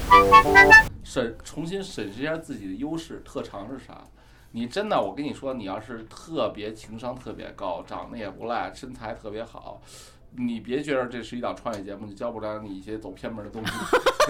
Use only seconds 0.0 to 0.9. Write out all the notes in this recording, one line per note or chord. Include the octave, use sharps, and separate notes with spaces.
G2 B5 D6
A5 C#6
D3 G3
G5 B5
A5